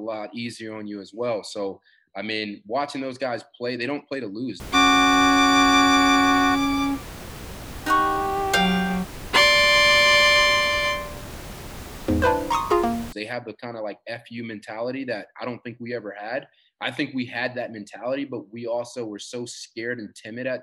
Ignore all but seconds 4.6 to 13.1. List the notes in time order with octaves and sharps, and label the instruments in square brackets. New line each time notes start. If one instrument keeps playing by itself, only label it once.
[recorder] C#4 [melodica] F#4 [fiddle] D6
[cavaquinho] D#4 F#5 C#6 [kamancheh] G4
[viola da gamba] F#3 [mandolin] F5 G5
[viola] D5 C6
[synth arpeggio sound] E2 G#2
D4 E4 B4 C5
A#5 C6 C#6 D#6
F4 G#4 A#5
A#3